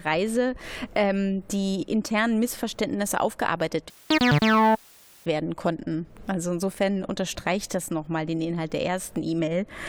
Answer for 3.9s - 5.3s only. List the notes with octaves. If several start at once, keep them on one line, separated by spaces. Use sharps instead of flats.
D#4
B3
D3
A3